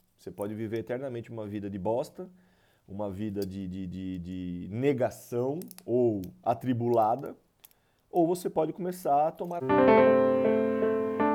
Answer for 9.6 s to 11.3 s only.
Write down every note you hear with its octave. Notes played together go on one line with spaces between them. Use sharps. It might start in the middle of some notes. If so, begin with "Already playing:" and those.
Already playing: C3
G2 D4
C4
A3
C4
A3
A3
A3
A3 D4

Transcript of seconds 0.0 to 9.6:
Você pode viver eternamente uma vida de bosta, uma vida de, de, de, de negação ou atribulada, ou você pode começar a tomar